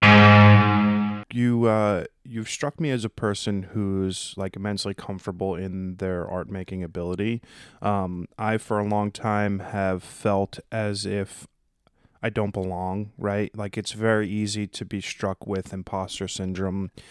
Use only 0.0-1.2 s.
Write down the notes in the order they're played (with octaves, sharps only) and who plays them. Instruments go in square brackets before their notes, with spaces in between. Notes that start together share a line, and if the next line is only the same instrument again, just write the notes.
[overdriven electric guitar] G#2